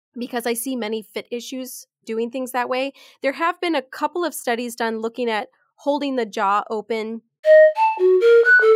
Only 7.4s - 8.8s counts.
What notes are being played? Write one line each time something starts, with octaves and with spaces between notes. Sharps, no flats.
D#5
A5
F#4
A#4
F#6
A4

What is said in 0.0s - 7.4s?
because I see many fit issues doing things that way. There have been a couple of studies done looking at holding the jaw open